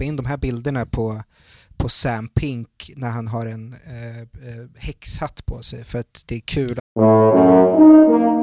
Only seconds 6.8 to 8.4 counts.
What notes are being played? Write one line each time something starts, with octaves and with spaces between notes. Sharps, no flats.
A2
F#2
D#4
A#3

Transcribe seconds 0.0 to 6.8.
in de här bilderna på på Sam Pink när han har en eh, eh, häxhatt på sig för att det är kul